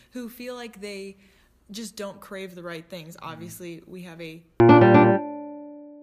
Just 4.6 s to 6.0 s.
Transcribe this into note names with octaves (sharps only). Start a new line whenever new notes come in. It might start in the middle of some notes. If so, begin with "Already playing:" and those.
Already playing: A#2
D4
G3
D4